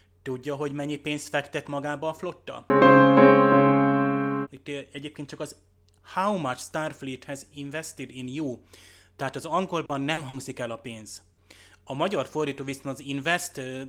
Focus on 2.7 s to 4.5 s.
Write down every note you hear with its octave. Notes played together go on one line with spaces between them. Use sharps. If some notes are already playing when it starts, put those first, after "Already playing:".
Already playing: C#3 G#3 C4 C#5
C#3 C5
G#3 C4 C#5
C#3